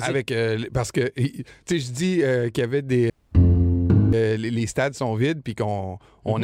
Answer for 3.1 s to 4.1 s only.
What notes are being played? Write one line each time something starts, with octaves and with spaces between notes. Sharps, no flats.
F2
G#1